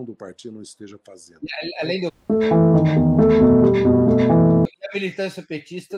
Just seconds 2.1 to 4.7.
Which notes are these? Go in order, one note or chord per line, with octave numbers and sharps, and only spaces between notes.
A3
E3
D#3
E2
A3
B2
G3
B2
A3
E3